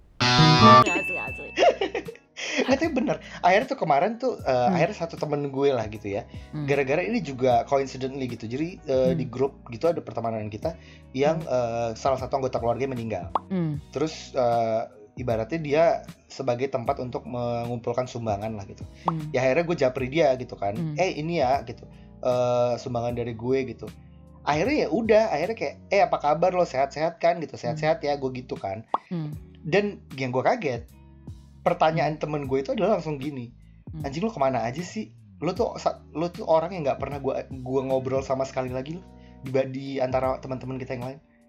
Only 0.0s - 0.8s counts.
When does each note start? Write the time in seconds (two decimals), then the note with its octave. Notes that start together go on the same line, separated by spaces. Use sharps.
0.21 B2
0.38 D#3
0.59 A2 A3 A#3 A4 D#5 D6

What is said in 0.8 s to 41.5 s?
asli, asli. Nggak, tapi bener akhirnya tuh kemarin tuh uh, Hmm. akhirnya satu temen gue lah gitu ya Hmm. gara-gara ini juga coincidentally gitu jadi uh, Hmm. di grup gitu ada pertemanan kita yang uh, salah satu anggota keluarga meninggal Hmm. terus uh, ibaratnya dia sebagai tempat untuk mengumpulkan sumbangan lah gitu Hmm. ya akhirnya gue japri dia gitu kan Hmm. eh ini ya gitu eh sumbangan dari gue gitu akhirnya ya udah akhirnya kayak eh apa kabar lo sehat-sehat kan gitu sehat-sehat ya gue gitu kan Hmm. dan yang gue kaget pertanyaan temen gue itu adalah langsung gini Hmm. anjing lo ke mana aja sih lo tuh lo tuh orang yang nggak pernah gue gua ngobrol sama sekali lagi lo di, di antara teman-teman kita yang lain